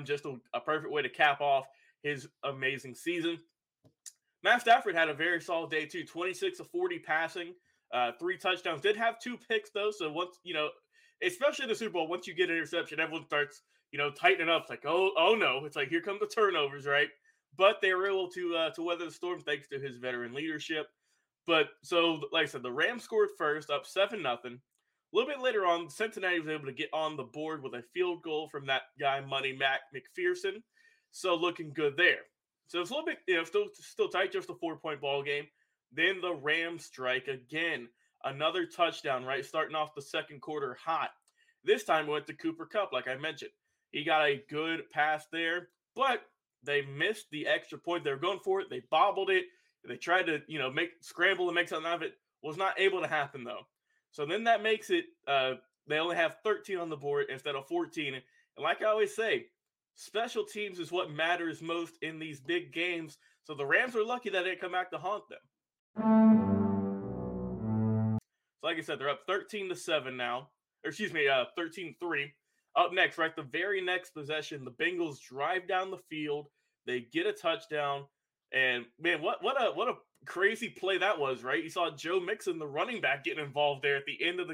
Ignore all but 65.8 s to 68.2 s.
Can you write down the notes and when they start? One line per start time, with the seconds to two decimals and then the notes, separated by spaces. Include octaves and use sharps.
65.98 A3
66.37 G2
67.01 B1
67.56 A2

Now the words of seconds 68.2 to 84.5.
So, like I said, they're up 13 to 7 now. Or excuse me, uh 13 3. Up next, right? The very next possession, the Bengals drive down the field. They get a touchdown. And man, what what a what a crazy play that was, right? You saw Joe Mixon, the running back, getting involved there at the end of the